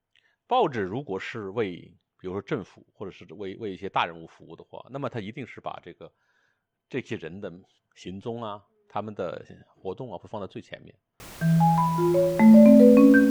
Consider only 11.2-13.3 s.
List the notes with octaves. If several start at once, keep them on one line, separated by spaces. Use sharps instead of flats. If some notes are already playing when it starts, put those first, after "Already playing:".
E3
G#5
B5
F4
C#5
A3
D5
C4
B4
C#4
G6